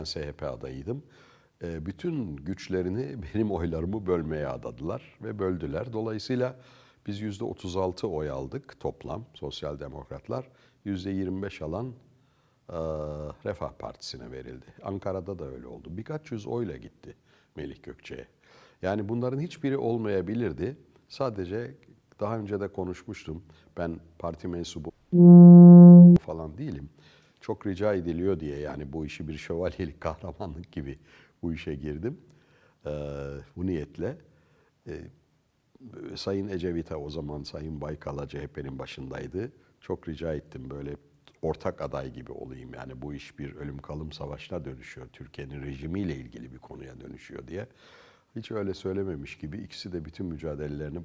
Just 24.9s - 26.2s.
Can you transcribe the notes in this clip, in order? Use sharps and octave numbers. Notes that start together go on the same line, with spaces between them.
F3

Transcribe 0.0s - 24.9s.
SHP adayıydım. E, Bütün güçlerini benim oylarımı bölmeye adadılar ve böldüler. Dolayısıyla biz yüzde 36 oy aldık toplam Sosyal Demokratlar. Yüzde 25 alan e, Refah Partisi'ne verildi. Ankara'da da öyle oldu. Birkaç yüz oyla gitti Melih Gökçe'ye. Yani bunların hiçbiri olmayabilirdi. Sadece daha önce de konuşmuştum. Ben parti mensubu